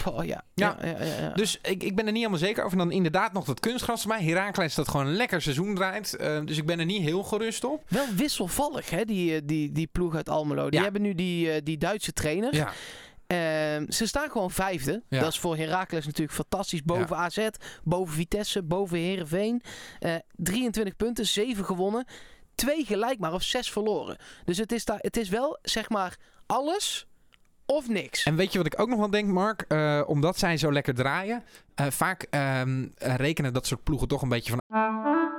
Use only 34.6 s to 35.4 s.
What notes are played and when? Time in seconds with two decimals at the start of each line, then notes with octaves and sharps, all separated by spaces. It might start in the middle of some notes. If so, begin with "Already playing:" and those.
34.73 A3
35.05 D4
35.14 E4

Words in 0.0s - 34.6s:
Oh, ja. Ja. Ja. Dus ik, ik ben er niet helemaal zeker over. En dan inderdaad nog dat kunstgras bij. Herakles dat gewoon een lekker seizoen draait. Eh, dus ik ben er niet heel gerust op. Wel wisselvallig, hè, die, eh, die, die ploeg uit Almelo. Die hebben nu die, eh, die Duitse trainer. Ja. Ehm, ze staan gewoon vijfde. Ja. Dat is voor Heracles natuurlijk fantastisch. Boven AZ, boven Vitesse, boven Herenveen. 23 punten, 7 gewonnen. Twee gelijk maar of 6 verloren. Dus het is, daar, het is wel, zeg maar, alles of niks. En weet je wat ik ook nog wel denk, Mark? Eh, omdat zij zo lekker draaien. eh, vaak ehm, rekenen dat soort ploegen toch een beetje van...